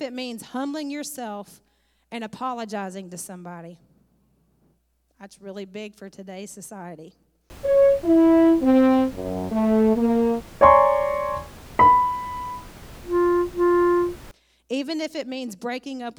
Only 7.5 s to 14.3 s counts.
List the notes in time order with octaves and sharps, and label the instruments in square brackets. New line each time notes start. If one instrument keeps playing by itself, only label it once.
[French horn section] C#5
E4
C4
F#2
A3
A#3
[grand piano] C#5 D5 G#5 A#5 C6 C#6
[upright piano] B5
[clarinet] F4
F4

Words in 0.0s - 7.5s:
it means humbling yourself and apologizing to somebody. That's really big for today's society.